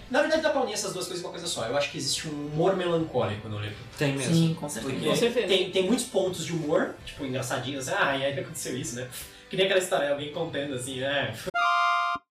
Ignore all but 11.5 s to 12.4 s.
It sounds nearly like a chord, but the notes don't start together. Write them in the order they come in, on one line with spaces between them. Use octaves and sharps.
F5 D#6 D6 C6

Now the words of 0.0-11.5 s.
Na verdade dá pra unir essas duas coisas em uma coisa só. Eu acho que existe um humor melancólico no livro. Tem mesmo. Sim, com certeza. Porque Com certeza. Tem, tem muitos pontos de humor, tipo, engraçadinhos, assim, ah, e aí aconteceu isso, né? Que nem aquela história, alguém contando assim, é,